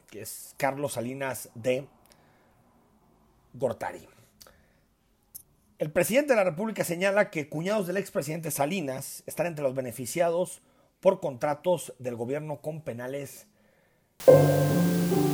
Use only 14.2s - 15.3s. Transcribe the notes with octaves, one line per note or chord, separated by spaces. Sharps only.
G1 G2 D3 C5
F1 F2 D3
D3 G4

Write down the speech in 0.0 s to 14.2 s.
Que es Carlos Salinas de Gortari. El presidente de la República señala que cuñados del expresidente Salinas están entre los beneficiados por contratos del gobierno con penales